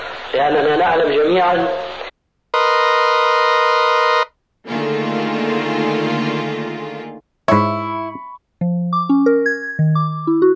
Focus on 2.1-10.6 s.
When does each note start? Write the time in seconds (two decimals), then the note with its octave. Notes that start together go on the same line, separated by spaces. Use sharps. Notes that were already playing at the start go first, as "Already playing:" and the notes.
2.54 A#4 B4 D#5 C6
4.68 D3 D#3 A3 A#3 F4 G#4
7.48 G#2 E4 C#5 B5 C#6
8.61 F3
8.93 D6
9.09 C#4
9.26 A#4
9.46 G#6
9.79 D#3
9.95 D6
10.27 E4
10.42 F#4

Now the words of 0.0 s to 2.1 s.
لأننا نعلم جميعا